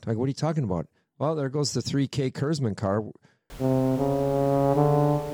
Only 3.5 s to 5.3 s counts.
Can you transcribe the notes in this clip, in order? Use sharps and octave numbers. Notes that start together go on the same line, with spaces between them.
C3
C#3
D3